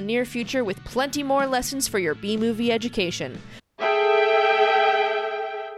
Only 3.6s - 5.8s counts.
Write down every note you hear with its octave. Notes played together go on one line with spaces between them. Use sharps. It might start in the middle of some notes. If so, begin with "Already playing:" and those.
G#4 A4 E5 G5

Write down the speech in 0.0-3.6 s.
near future with plenty more lessons for your B movie education.